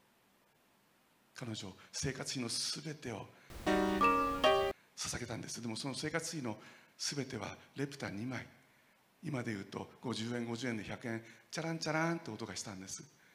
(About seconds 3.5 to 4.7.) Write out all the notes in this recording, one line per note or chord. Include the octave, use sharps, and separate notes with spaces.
G3 D#4 F#4
C#4 A#4 D6 E7
G4 C#5 D#5 G5 C#6 G7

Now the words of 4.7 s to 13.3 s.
捧げたんです。でもその生活費の すべてはレプタ2枚。今で言うと50円50円で100円チャランチャランって音がしたんです。